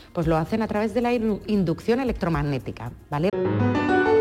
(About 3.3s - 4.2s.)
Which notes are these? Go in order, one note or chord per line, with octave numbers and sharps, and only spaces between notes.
F#3
G#2
B3
D4
F#4
A4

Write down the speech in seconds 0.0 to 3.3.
Pues lo hacen a través de la in- inducción electromagnética, ¿vale?